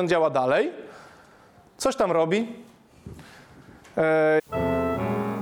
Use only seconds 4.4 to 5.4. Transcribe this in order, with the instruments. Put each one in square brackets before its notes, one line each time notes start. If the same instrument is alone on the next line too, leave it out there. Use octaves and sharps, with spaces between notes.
[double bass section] E2 C3 F3 [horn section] A4 E5
[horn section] F#2 [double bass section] A#2 G3 G#3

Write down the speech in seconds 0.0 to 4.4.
on działa dalej. Coś tam robi. E,